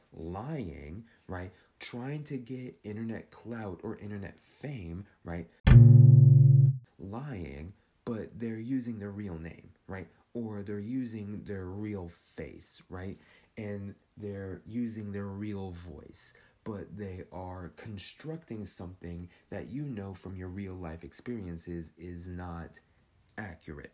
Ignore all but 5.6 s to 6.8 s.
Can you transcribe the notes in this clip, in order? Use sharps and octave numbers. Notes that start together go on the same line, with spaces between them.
A#2 C#3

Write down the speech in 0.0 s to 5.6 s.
Lying, right? Trying to get internet clout or internet fame, right?